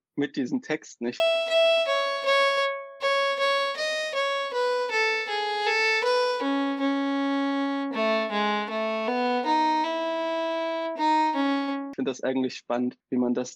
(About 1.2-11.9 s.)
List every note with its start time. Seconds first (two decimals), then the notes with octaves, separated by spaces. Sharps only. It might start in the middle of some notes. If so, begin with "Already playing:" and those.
Already playing: E5
1.50 E5
1.87 C#5
2.25 C#5
3.01 C#5
3.39 C#5
3.77 D#5
4.15 C#5
4.53 B4
4.91 A4
5.29 G#4
5.66 A4
6.05 B4
6.42 C#4
6.80 C#4
7.93 A3
8.32 G#3
8.70 A3
9.08 B3
9.46 D#4
9.83 E4
10.97 D#4
11.35 C#4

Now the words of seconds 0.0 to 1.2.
mit diesen Texten. Ich